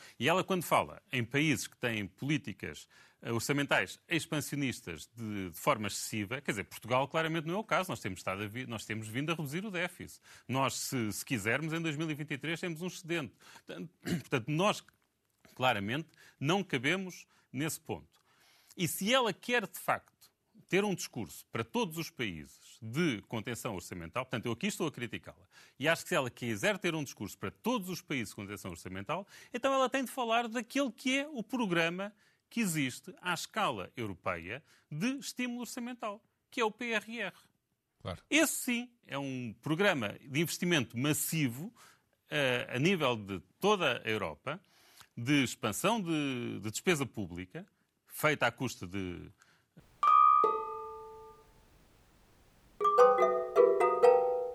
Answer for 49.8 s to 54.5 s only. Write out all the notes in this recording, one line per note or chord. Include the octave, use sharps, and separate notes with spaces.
D6 D#6
A4
G#4 D6
B4 C5 G5 A5 C6 D#6
F#4 A4 E5
F4 G4 G#4 A#4 B4 E5
F#4 A4 F5 A#5 D#6
A#4 B4 F5 G5 A5 A#5